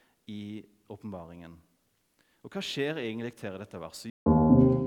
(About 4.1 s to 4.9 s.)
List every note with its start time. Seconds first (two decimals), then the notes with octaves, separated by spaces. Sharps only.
4.26 D#2
4.50 C3